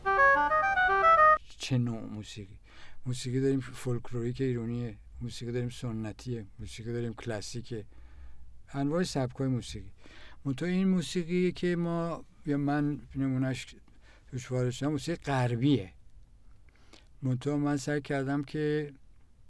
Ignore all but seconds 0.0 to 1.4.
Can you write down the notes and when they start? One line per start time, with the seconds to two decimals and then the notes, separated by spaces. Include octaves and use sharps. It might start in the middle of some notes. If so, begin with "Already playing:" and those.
0.05 G4
0.18 C#5
0.35 D4
0.50 D#5
0.62 G5
0.76 F#5
0.88 G4
1.03 E5
1.17 D#5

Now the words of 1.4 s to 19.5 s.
چه نوع موسیقی. موسیقی داریم فولکلوریک ایرانیه موسیقی داریم سنتیه. موسیقی داریم کلاسیکه. انواع سبکای موسیقی. منتها این موسیقی که ما یا من نمونهش شدم موسیقی غربیه. منتها من سعی کردم که